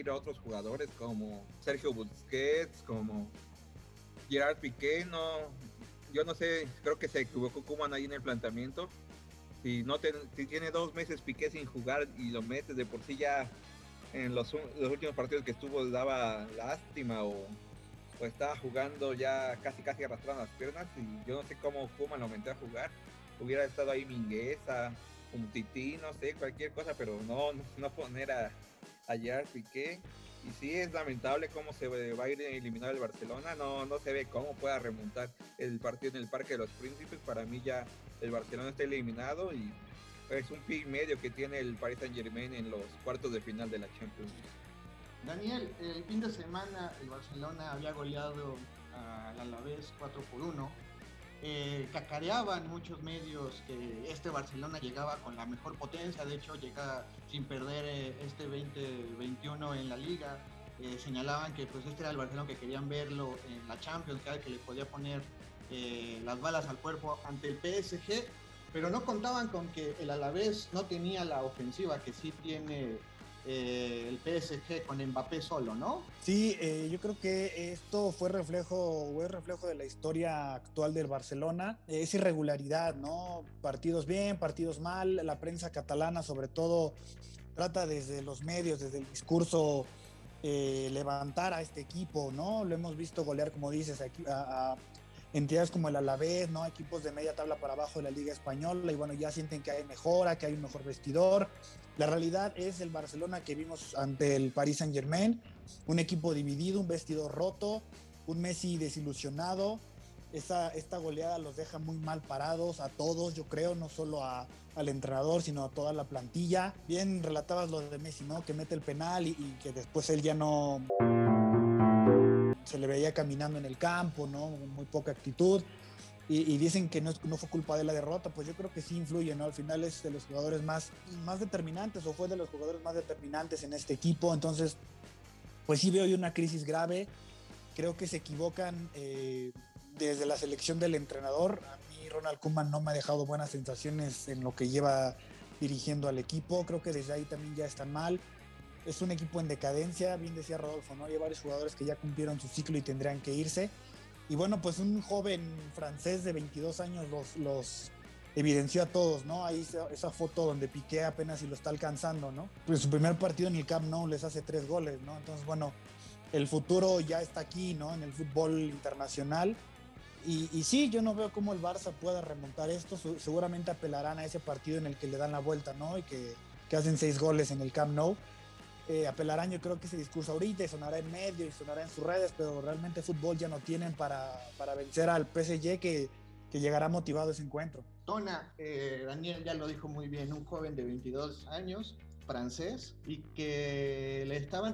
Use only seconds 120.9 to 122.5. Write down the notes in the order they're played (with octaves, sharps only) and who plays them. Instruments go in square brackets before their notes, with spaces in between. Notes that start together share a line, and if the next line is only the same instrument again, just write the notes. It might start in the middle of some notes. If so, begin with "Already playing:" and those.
Already playing: [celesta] G4 B4 D5 F5
[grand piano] A#2
A2
A#2
A2
[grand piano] A#2 [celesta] D4 G4 B4